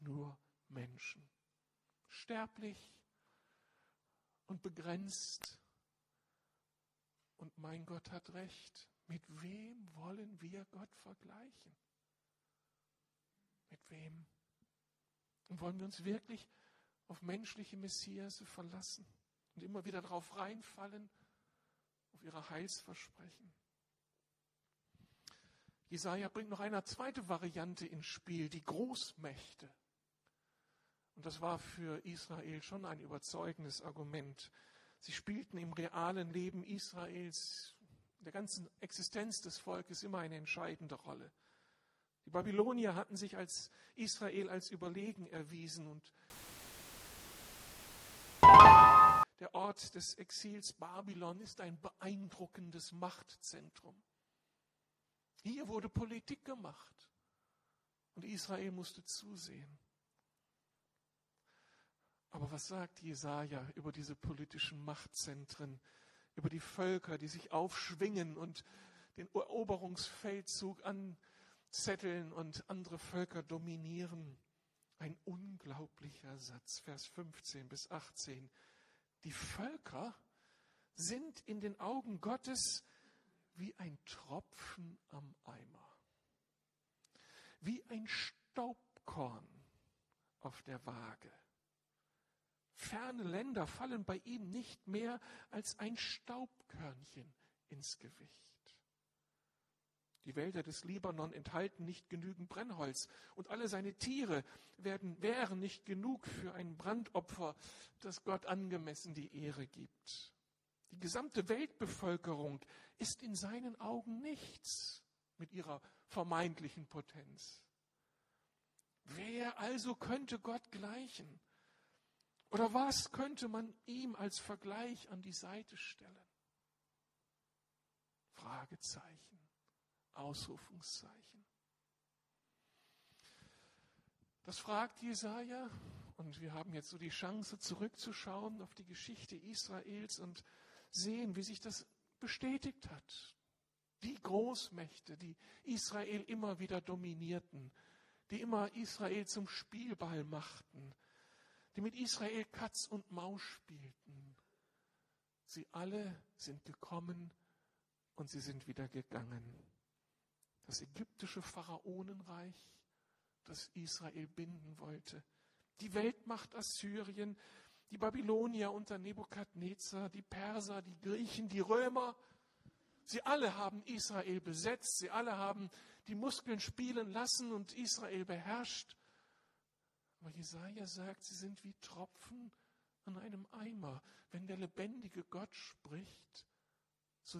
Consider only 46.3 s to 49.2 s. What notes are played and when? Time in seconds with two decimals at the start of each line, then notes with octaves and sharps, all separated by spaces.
48.43 B5
48.49 G5
48.54 C6
48.60 D#6
48.65 A5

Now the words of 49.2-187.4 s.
der Ort des Exils Babylon ist ein beeindruckendes Machtzentrum. Hier wurde Politik gemacht und Israel musste zusehen. Aber was sagt Jesaja über diese politischen Machtzentren, über die Völker, die sich aufschwingen und den Eroberungsfeldzug anzetteln und andere Völker dominieren? Ein unglaublicher Satz, Vers 15 bis 18. Die Völker sind in den Augen Gottes wie ein Tropfen am Eimer, wie ein Staubkorn auf der Waage. Ferne Länder fallen bei ihm nicht mehr als ein Staubkörnchen ins Gewicht. Die Wälder des Libanon enthalten nicht genügend Brennholz und alle seine Tiere werden, wären nicht genug für ein Brandopfer, das Gott angemessen die Ehre gibt. Die gesamte Weltbevölkerung ist in seinen Augen nichts mit ihrer vermeintlichen Potenz. Wer also könnte Gott gleichen? Oder was könnte man ihm als Vergleich an die Seite stellen? Fragezeichen, Ausrufungszeichen. Das fragt Jesaja. Und wir haben jetzt so die Chance, zurückzuschauen auf die Geschichte Israels und sehen, wie sich das bestätigt hat. Die Großmächte, die Israel immer wieder dominierten, die immer Israel zum Spielball machten, die mit Israel Katz und Maus spielten. Sie alle sind gekommen und sie sind wieder gegangen. Das ägyptische Pharaonenreich, das Israel binden wollte, die Weltmacht Assyrien, die Babylonier unter Nebukadnezar, die Perser, die Griechen, die Römer, sie alle haben Israel besetzt, sie alle haben die Muskeln spielen lassen und Israel beherrscht. Aber Jesaja sagt, sie sind wie Tropfen an einem Eimer. Wenn der lebendige Gott spricht, so